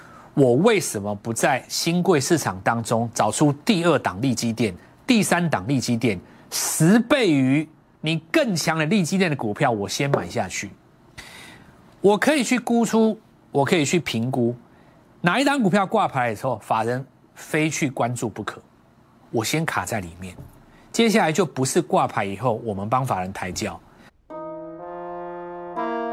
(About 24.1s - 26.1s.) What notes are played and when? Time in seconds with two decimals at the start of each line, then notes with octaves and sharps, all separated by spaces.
24.30 E3 D#4
24.79 F3
25.76 A#3 E4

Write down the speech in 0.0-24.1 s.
我为什么不在新贵市场当中找出第二档利基店、第三档利基店，十倍于？你更强的利基电的股票，我先买下去。我可以去估出，我可以去评估哪一档股票挂牌的时候，法人非去关注不可。我先卡在里面，接下来就不是挂牌以后，我们帮法人抬轿。